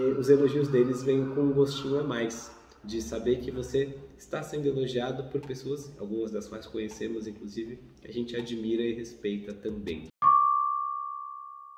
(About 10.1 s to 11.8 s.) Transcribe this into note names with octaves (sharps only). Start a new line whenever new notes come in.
C#6 D6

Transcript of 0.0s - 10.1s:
os elogios deles vêm com um gostinho a mais de saber que você está sendo elogiado por pessoas, algumas das quais conhecemos, inclusive, que a gente admira e respeita também.